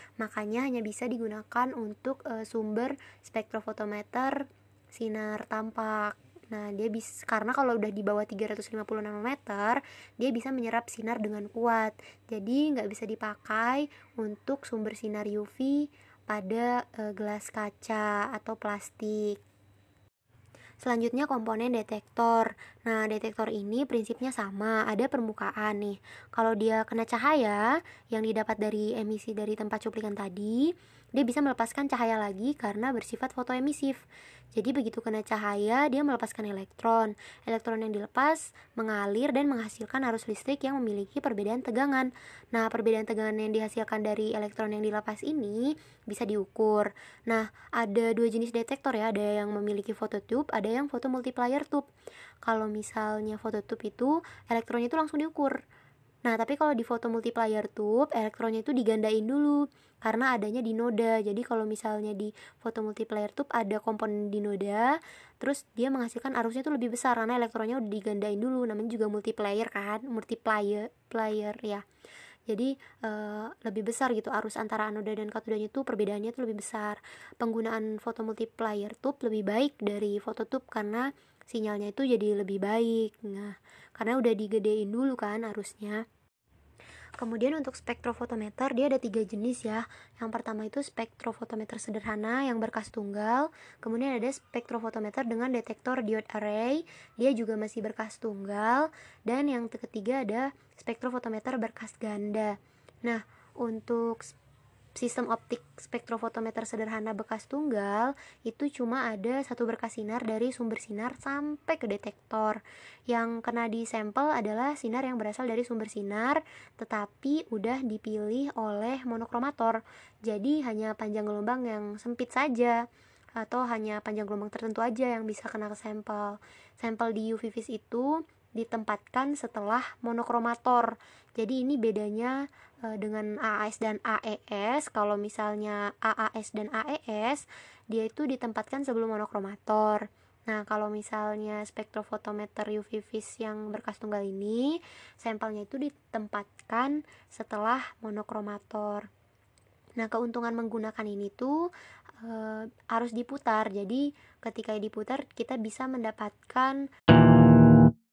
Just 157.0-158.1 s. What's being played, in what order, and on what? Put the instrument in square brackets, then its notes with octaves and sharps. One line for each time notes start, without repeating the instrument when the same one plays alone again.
[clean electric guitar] D#2 A#2 E3